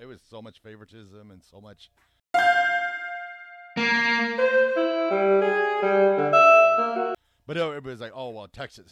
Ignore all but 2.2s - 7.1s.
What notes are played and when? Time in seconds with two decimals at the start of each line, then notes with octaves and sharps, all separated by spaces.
2.34 F5 G6
3.77 A#3
4.38 C5
4.76 E4
5.11 G3
5.41 G#4
5.82 G3
6.17 D3
6.33 E5
6.77 A#3
6.96 F#4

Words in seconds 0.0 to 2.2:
was so much favoritism and so much.